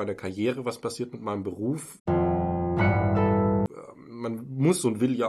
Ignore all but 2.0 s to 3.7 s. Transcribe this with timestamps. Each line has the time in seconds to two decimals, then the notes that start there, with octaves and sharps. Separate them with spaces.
2.07 D#1 F2
2.77 E1 A1 G2 B5 F#6 C#7
3.15 A4 B4 E6